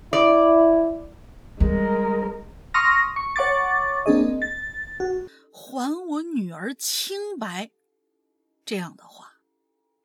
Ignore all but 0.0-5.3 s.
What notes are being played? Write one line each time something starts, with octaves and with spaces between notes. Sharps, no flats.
E4 D5
G3 G#3 A#4
C6 C#6 D#6 F6 A#6
C#6
C#5 F#5 C#6 D6 A6
A#3 C4 D4 G#4 D#5
A6
F#4